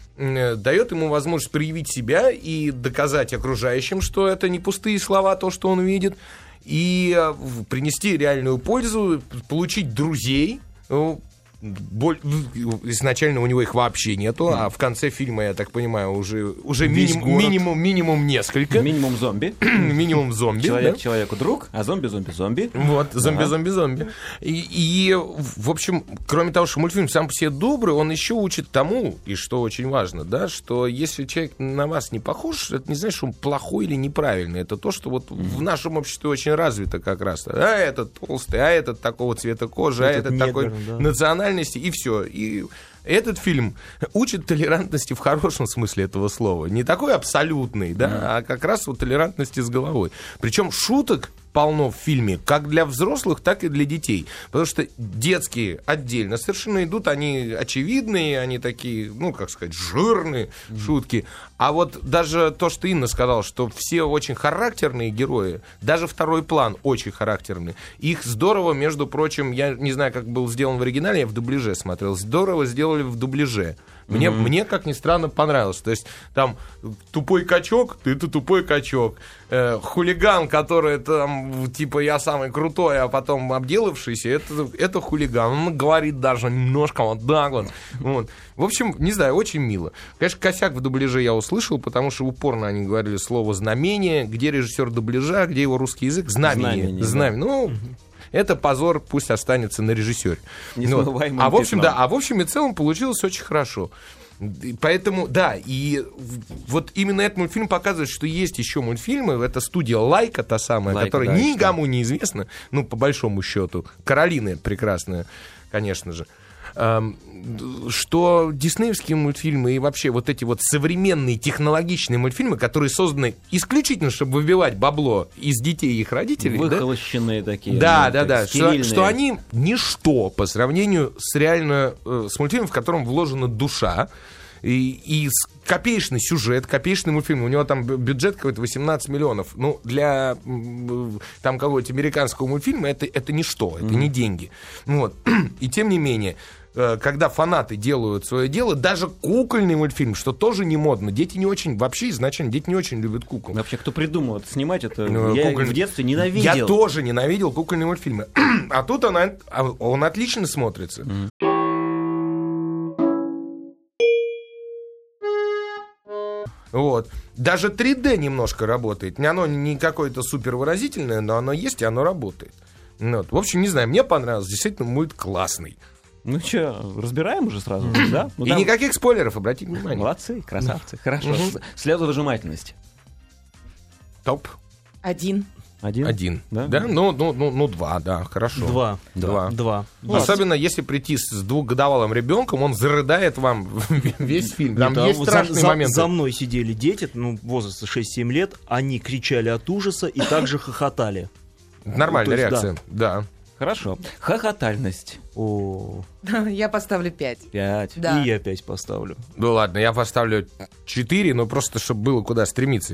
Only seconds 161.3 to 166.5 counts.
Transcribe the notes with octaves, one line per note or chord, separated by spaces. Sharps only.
E3 G4 C#5
C#4 E4
A#4
G#4
G#3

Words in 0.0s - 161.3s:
э, дает ему возможность проявить себя и доказать окружающим, что это не пустые слова, то, что он видит, и э, принести реальную пользу, получить друзей. Ну, боль- изначально у него их вообще нету, а в конце фильма, я так понимаю, уже, уже Весь минимум, город. минимум, минимум несколько. Минимум зомби. Минимум зомби. Человек да? человеку друг, а зомби зомби зомби. Вот, зомби-зомби-зомби. И, и, в общем, кроме того, что мультфильм сам по себе добрый, он еще учит тому, и что очень важно, да, что если человек на вас не похож, это не значит, что он плохой или неправильный. Это то, что вот в нашем обществе очень развито как раз. А этот толстый, а этот такого цвета кожи, а Этот этот такой негр, да. Национальности, и все. И этот фильм учит толерантности в хорошем смысле этого слова. Не такой абсолютный, да, а как раз вот толерантности с головой. Причем шуток полно в фильме, как для взрослых, так и для детей. Потому что детские отдельно совершенно идут, они очевидные, они такие, ну, как сказать, жирные шутки. А вот даже то, что Инна сказала, что все очень характерные герои, даже второй план очень характерный. Их здорово, между прочим, я не знаю, как был сделан в оригинале, я в дубляже смотрел, здорово сделали в дубляже. Мне, мне, как ни странно, понравилось. То есть там тупой качок, ты это тупой качок. Э, хулиган, который там, типа, я самый крутой, а потом обделавшийся, это, это хулиган. Он говорит даже немножко вот так вот. вот. В общем, не знаю, очень мило. Конечно, косяк в дубляже я услышал, потому что упорно они говорили слово «знамение». Где режиссер дубляжа, где его русский язык? Знамение. Знамение, да. Знамение. Ну, это позор, пусть останется на режиссере. Несмываемым а в общем, да, а в общем и целом получилось очень хорошо. Поэтому, да, и вот именно этот мультфильм показывает, что есть еще мультфильмы. Это студия Лайка, та самая, Лайка, которая да, никому не известна, ну, по большому счету. Каролина прекрасная, конечно же. Эм, что диснеевские мультфильмы и вообще вот эти вот современные технологичные мультфильмы, которые созданы исключительно, чтобы выбивать бабло из детей и их родителей, да? Выхолощенные такие. Да, ну, да, так, да. Что, что они ничто по сравнению с реально э, с мультфильмом, в котором вложена душа. И, и копеечный сюжет, копеечный мультфильм. У него там бю- бюджет какой-то 18 миллионов. Ну, для там какого-то американского мультфильма это, это ничто, это не деньги. Вот. И тем не менее, когда фанаты делают свое дело, даже кукольный мультфильм, что тоже не модно. Дети не очень, вообще изначально дети не очень любят кукол. Вообще, кто придумал это снимать, это Ну, я кукольный- в детстве ненавидел. Я тоже ненавидел кукольные мультфильмы. а тут она, а он отлично смотрится.